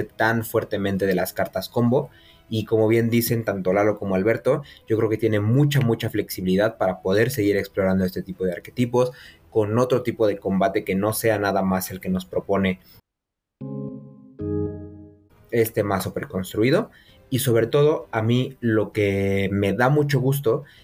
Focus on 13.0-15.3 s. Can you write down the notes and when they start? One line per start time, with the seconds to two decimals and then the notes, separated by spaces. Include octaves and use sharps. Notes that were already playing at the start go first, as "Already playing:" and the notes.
13.61 C#3 G#3 C4
14.39 F#2 D#3 G#3 D#4 G#4